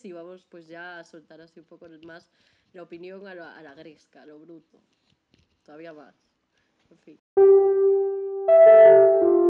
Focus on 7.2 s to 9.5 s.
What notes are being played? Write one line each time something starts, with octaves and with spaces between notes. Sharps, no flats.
G4
E5
A4
G4
F4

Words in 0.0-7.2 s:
y vamos pues ya a soltar así un poco más la opinión a, la- a la gresca, a lo bruto. Todavía más. En fin.